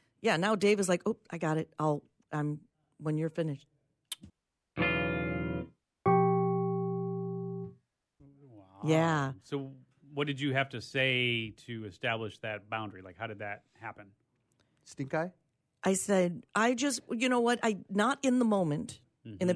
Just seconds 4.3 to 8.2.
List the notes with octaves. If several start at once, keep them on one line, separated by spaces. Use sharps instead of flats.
B1 E2 C#3 F4
B2 F3 G4 C#6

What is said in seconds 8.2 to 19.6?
Yeah. So what did you have to say to establish that boundary? Like how did that happen? Stink eye. I said, I just, you know what? I not in the moment in the mm-hmm.